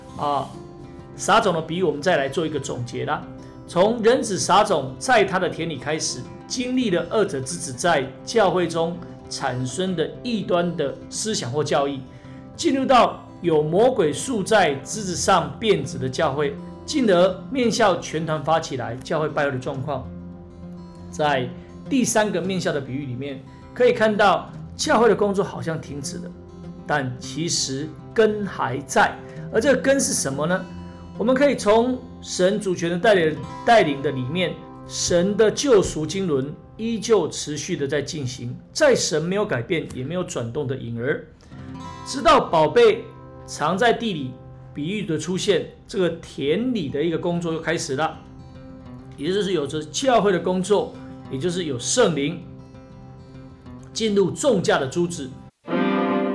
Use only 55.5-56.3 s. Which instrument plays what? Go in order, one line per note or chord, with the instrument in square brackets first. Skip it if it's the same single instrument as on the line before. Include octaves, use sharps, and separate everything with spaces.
[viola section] F3 B3 [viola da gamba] G3 C4 D4